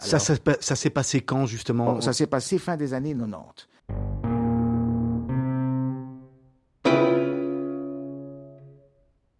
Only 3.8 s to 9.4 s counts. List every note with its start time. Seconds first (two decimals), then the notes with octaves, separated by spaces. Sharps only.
3.89 G1
4.23 E1 A#2
5.29 C3
6.85 C#3 E4 F4 B4 G5